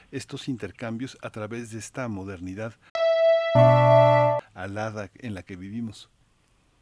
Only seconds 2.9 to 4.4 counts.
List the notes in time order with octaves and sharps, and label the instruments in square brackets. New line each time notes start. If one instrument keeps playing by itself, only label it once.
[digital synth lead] E5
[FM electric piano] B2 C#6 [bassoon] D4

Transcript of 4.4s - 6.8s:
alada en la que vivimos?